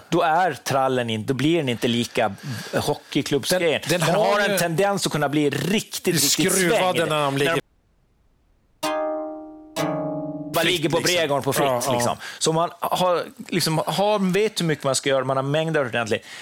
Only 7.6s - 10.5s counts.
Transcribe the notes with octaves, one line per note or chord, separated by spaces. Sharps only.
D#4 F4 G4 F5 G#5 C6
F2 D3 D#3 C#4 E4